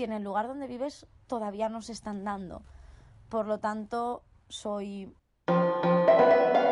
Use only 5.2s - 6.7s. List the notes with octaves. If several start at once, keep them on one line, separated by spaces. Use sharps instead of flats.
F3
F3
E5
B3
E5
B3 F5